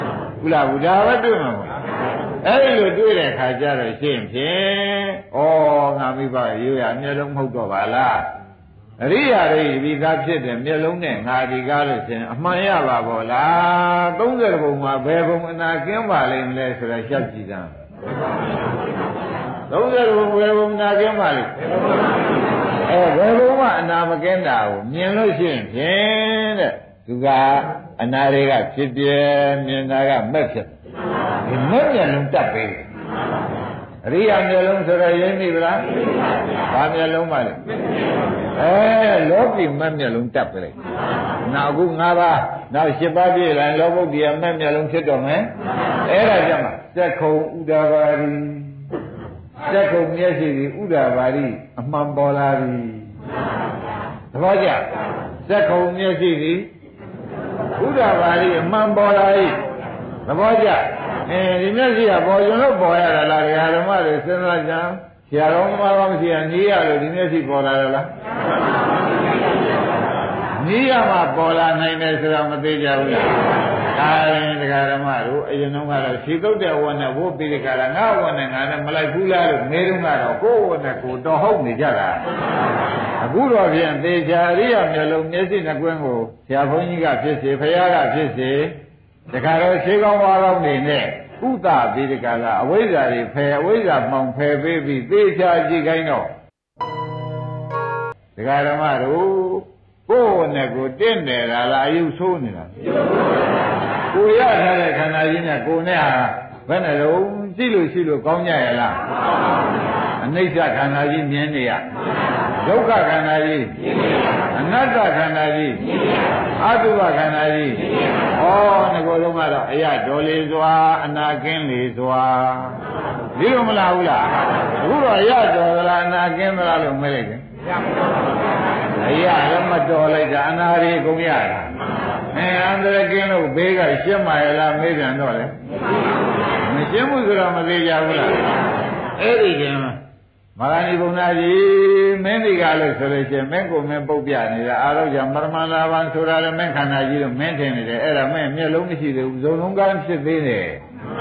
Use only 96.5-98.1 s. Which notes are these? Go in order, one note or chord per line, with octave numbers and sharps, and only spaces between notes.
B2 D#3 B5
G#4 A#4 C#5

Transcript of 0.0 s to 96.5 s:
ဘုလားဘုရားပဲတွေ့မှာအဲ့ဒီလိုတွေ့တဲ့အခါကျတော့ရှင်းဖြင့်ဩငါမိဘရိုးရမျက်လုံးမဟုတ်တော့ပါလား အရိယာတွေဒီသားဖြစ်တဲ့မျက်လုံးနဲ့ငါဒီကားလို့ရှင်အမှန်ရပါဘောလား30ဘုံမှာဘယ်ဘုံအနာကင်းပါလိမ့်မလဲဆိုတာရှက်ကြည့်တာ 30ဘုံဘယ်ဘုံနာကင်းပါလိမ့် အဲဘယ်ဘုံမှအနာမကင်းတာကိုမြင်လို့ရှိရင်ဖြင့်တဲ့သူကအနာတွေကဖြစ်ပြမြင်တာကမက်ဖြစ်ဒီမက်မျက်လုံးတက်ပေးတယ်အရိယာမျက်လုံးဆိုတော့ရင်းပြီဗလားဘာမျက်လုံးပါလဲအဲလောကီမက်မျက်လုံးတက်ပြလိုက်နောက်အခု၅ပါးနောက်၈ပါးပြည့်လာလောဘုတ်တရားမက်မျက်လုံးဖြစ်တော့မယ်အဲ့ဒါကြမှာစက်ခုံဥဒါဘာရီစက်ခုံမျက်စိဒီဥဒါဘာရီအမှန်ပေါ်လာပြီသဘောကျစက်ခုံမျက်စိဒီဥဒါဘာရီအမှန်ပေါ်လာပြီသဘောကျအဲဒီမျက်စိကပေါ်ကျွန်လို့ပေါ်ရတာလားဓမ္မတွေစဉ်းစားကြဆရာတော်မှတော့မရှိရင်နီးရလို့ဒီမျက်စိပေါ်လာတယ်လားနီးရမှပေါ်လာနိုင်တယ်ဆိုတာမသိကြဘူးလားဒါရင်တရားဓမ္မတို့အရင်တုန်းကတော့ခြေတုပ်တဲ့ဝတ်နဲ့ဝုတ်ပြီးဒီကလာငါဝတ်နဲ့ငါနဲ့မလိုက်ဘူးလားလို့မေးတုန်းကတော့ကိုယ်ဝတ်နဲ့ကိုတော်ဟုတ်နေကြတာအခုတော့ဖြင့်သေချာရိယမျိုးလုံးမျက်စိနှကွင်းကိုဆရာဘုန်းကြီးကဖြစ်စေဖရာကဖြစ်စေတခါတော့ရှေးကောင်းဝါကောင်းနေနဲ့ဥဒပြီးဒီကလာအဝိဇ္ဇာတွေဖယ်အဝိဇ္ဇာမှောင်ဖယ်ပေးပြီးသေချာကြည့်ခိုင်းတော့